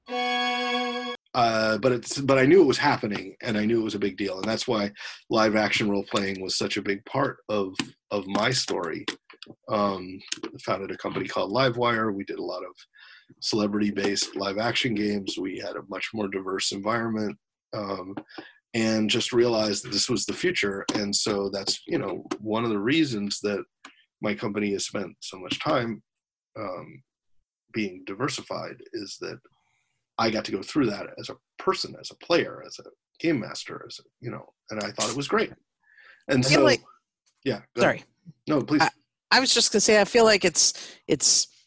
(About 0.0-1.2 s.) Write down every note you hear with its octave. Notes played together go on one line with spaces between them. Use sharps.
B3 C#6 G#6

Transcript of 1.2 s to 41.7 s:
uh, but it's but I knew it was happening and I knew it was a big deal and that's why live action role playing was such a big part of of my story. Um, founded a company called Livewire. We did a lot of celebrity based live action games. We had a much more diverse environment. Um, and just realized that this was the future. And so that's, you know, one of the reasons that my company has spent so much time um, being diversified is that I got to go through that as a person, as a player, as a game master, as a, you know, and I thought it was great. And I so, like- yeah, Sorry. ahead. no, please. I- I was just gonna say I feel like it's it's